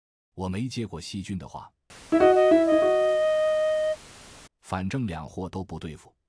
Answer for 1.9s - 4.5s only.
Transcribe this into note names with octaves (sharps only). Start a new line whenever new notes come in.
E4 E5
F#4 D#5
D#5
E4 E5
D#5
E4
F#4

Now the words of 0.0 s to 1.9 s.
我没接过西君的话，